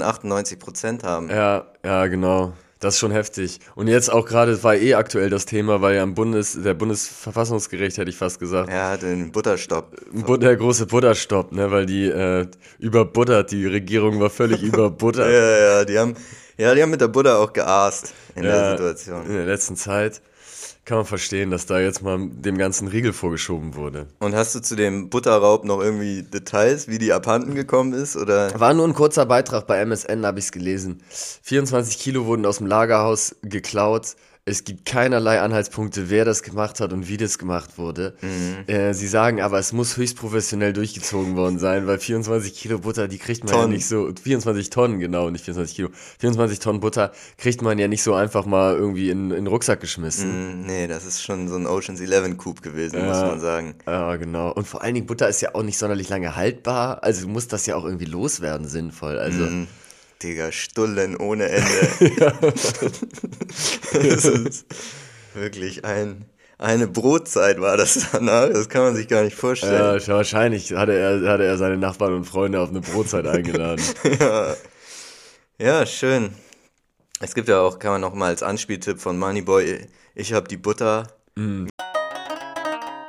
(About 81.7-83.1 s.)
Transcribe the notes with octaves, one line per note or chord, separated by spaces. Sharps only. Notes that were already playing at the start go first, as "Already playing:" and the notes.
F#3 F#5
C#3 D#5
C#3 F#4
C#3 D#4
C#3 E4
C#3 E4
D#4
A#3
D#4
C#3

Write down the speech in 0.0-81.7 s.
98% haben. Ja, ja, genau. Das ist schon heftig. Und jetzt auch gerade war eh aktuell das Thema, weil ja am Bundes, der Bundesverfassungsgericht, hätte ich fast gesagt, hat den Butterstopp. But- der große Butterstopp, ne, weil die äh, überbuttert, die Regierung war völlig überbuttert. Ja, ja, die haben, ja, die haben mit der Butter auch geaßt in der Ja, Situation. In der letzten Zeit kann man verstehen, dass da jetzt mal dem ganzen Riegel vorgeschoben wurde. Und hast du zu dem Butterraub noch irgendwie Details, wie die abhanden gekommen ist? Oder? War nur ein kurzer Beitrag bei MSN, habe ich es gelesen. 24 Kilo wurden aus dem Lagerhaus geklaut. Es gibt keinerlei Anhaltspunkte, wer das gemacht hat und wie das gemacht wurde. Äh, sie sagen aber, es muss höchst professionell durchgezogen worden sein, weil 24 Kilo Butter, die kriegt man ja Tonnen. nicht so. 24 Tonnen, genau, nicht 24 Kilo. 24 Tonnen Butter kriegt man ja nicht so einfach mal irgendwie in, in den Rucksack geschmissen. Hm, Nee, das ist schon so ein Ocean's Eleven Coup gewesen, muss Ja. man sagen. Ja, genau. Und vor allen Dingen, Butter ist ja auch nicht sonderlich lange haltbar. Also du musst das ja auch irgendwie loswerden, sinnvoll. Also. Hm, Digga, Stullen ohne Ende. das ist wirklich ein, eine Brotzeit war das danach. Das kann man sich gar nicht Ja, vorstellen. wahrscheinlich hatte er, hatte er seine Nachbarn und Freunde auf eine Brotzeit eingeladen. Ja, schön. Es gibt ja auch, kann man noch mal als Anspieltipp von Moneyboy, ich hab die Butter, ein